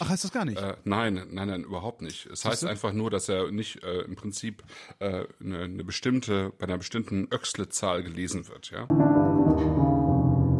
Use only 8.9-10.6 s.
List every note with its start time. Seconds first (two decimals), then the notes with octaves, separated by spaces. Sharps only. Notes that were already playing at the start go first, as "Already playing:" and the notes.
Already playing: A1 D3 D#4
9.00 D4 E4
9.15 G2
9.38 D4
9.46 D#2 D#4
9.77 C#3
10.07 F1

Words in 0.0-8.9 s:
Ach, heißt das gar nicht? Äh, nein, nein, nein, überhaupt nicht. Es heißt einfach nur, dass er nicht äh, im Prinzip äh, eine, eine bestimmte, bei einer bestimmten Öxle-Zahl gelesen wird, ja.